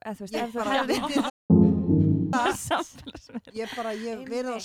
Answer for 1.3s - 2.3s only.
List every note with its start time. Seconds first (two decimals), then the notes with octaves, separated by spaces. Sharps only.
1.50 F2 F3 G#3
1.86 G#1 F#2 D#3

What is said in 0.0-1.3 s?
Eða þú veist, Ég ef þú bara hefði viti það.